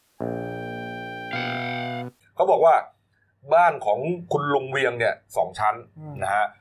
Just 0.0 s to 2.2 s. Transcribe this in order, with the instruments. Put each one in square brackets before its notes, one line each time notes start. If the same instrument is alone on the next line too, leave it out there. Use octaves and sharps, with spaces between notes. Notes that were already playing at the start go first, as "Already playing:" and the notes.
[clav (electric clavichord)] A#1 [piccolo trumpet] G5
[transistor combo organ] B2 [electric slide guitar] F5 F#5